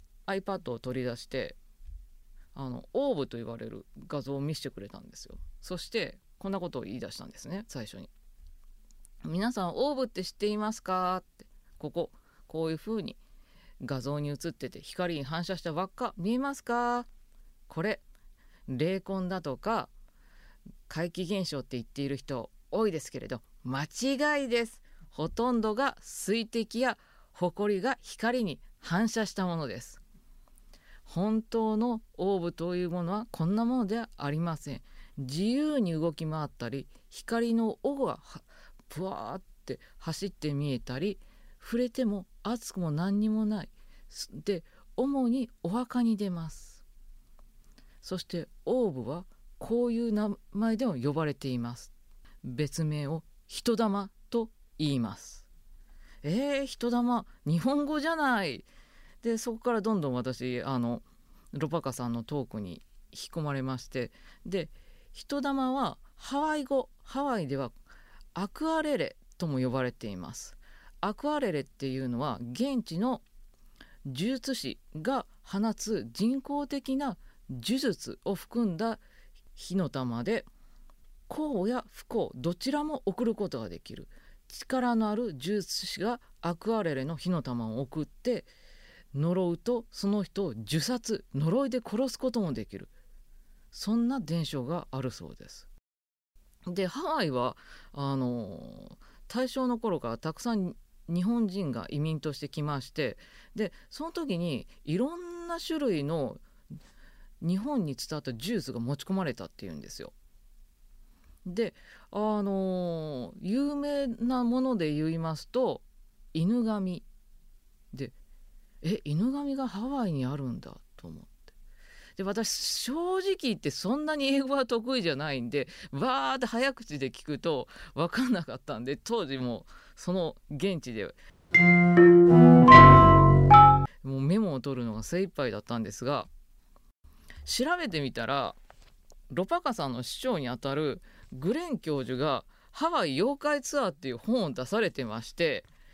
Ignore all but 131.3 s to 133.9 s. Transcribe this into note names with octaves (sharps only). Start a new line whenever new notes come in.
F3 C7
F4
E3 B3
F#1 E4 C6 B6
F#1
G#5 E6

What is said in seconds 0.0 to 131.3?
iPad を取り出して、あの、オーブと言われる画像を見せてくれたんですよ。そして、こんなことを言い出したんですね、最初に。皆さん、オーブって知っていますか？って、ここ、こういう風に画像に映ってて光に反射した輪っか見えますか？これ霊魂だとか怪奇現象って言っている人多いですけれど間違いです。ほとんどが水滴や埃が光に反射したものです。本当のオーブというものはこんなものではありません。自由に動き回ったり光の尾がぷわーって走って見えたり触れても熱くも何にもない。で主にお墓に出ます。そしてオーブはこういう名前でも呼ばれています。別名を人玉と言います。えー、人玉日本語じゃない。でそこからどんどん私あのロパカさんのトークに引き込まれましてで人玉はハワイ語ハワイではアクアレレとも呼ばれています。アクアレレっていうのは現地の呪術師が放つ人工的な呪術を含んだ火の玉で幸や不幸どちらも送ることができる。力のある呪術師がアクアレレの火の玉を送って呪うとその人を呪殺呪いで殺すこともできるそんな伝承があるそうです。でハワイはあの大正の頃からたくさん日本人が移民として来ましてでその時にいろんな種類の日本に伝わったジュースが持ち込まれたっていうんですよ。であの有名なもので言いますと犬神でえ犬神がハワイにあるんだと思って。で私正直言ってそんなに英語は得意じゃないんでバーって早口で聞くと分かんなかったんで当時もその現地で